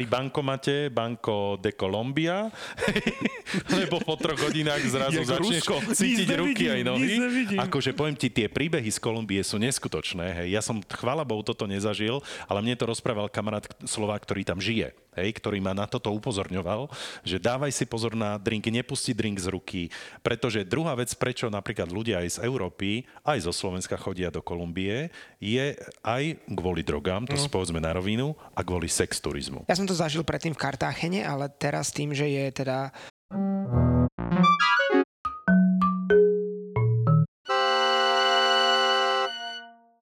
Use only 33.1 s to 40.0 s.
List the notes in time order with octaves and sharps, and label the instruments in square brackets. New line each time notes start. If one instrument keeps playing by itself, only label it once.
[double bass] G3
E2 B2
[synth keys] A#1
F3 F#3
D6
B5 D6 D#6 F6 G#6
C#5 F#6
C#4 F#4 G#4
[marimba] D#6
F#3
D6
G#4
A#2
D#3
[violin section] A#3 F#6 [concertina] G4 C5 E6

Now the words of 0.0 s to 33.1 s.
pri bankomate Banco de Colombia, lebo po troch hodinách zrazu začneš Rusko. cítiť Nic ruky nevidím, aj nohy. nevidím. Akože poviem ti, tie príbehy z Kolumbie sú neskutočné. Hej. Ja som, chvála Bohu, toto nezažil, ale mne to rozprával kamarát Slovák, ktorý tam žije, hej, ktorý ma na toto upozorňoval, že dávaj si pozor na drink, nepusti drink z ruky, pretože druhá vec, prečo napríklad ľudia aj z Európy, aj zo Slovenska chodia do Kolumbie, je aj kvôli drogám, to no. povedzme na rovinu, a kvôli sexturizmu. Ja som to zažil predtým v Kartáchene, ale teraz tým, že je teda